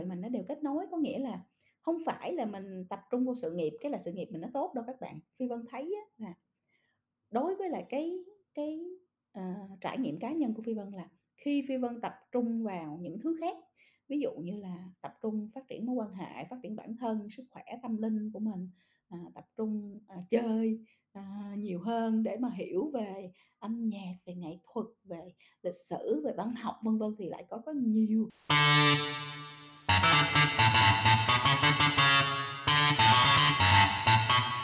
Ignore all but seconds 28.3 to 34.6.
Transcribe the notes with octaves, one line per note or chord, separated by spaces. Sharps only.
D3
F#2
E3
D3
D3
A2
A2
G2
A2
B2
C#3
D3
D3
C#3
D3
A2
B2
C#3
D3
F#2
G2
A2
B2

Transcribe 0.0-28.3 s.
mình nó đều kết nối, có nghĩa là không phải là mình tập trung vô sự nghiệp cái là sự nghiệp mình nó tốt đâu các bạn. Phi Vân thấy á là đối với lại cái cái, uh, trải nghiệm cá nhân của Phi Vân là khi Phi Vân tập trung vào những thứ khác, ví dụ như là tập trung phát triển mối quan hệ, phát triển bản thân, sức khỏe tâm linh của mình, à, tập trung, à, chơi, à, nhiều hơn để mà hiểu về âm nhạc, về nghệ thuật, về lịch sử, về văn học, vân vân, thì lại có có nhiều